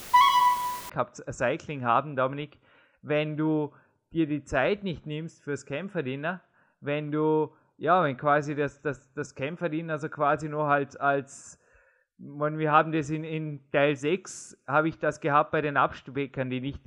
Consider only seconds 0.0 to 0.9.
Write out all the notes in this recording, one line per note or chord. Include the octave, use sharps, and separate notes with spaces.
B5
C#6
B5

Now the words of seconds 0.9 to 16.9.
Carb Cycling haben, Dominik. Wenn du dir die Zeit nicht nimmst fürs Kämpferdiener, wenn du, ja, wenn quasi das, das, das Kämpferdiener also quasi nur halt als, man, wir haben das in, in Teil 6, habe ich das gehabt bei den Abspeckern, die nicht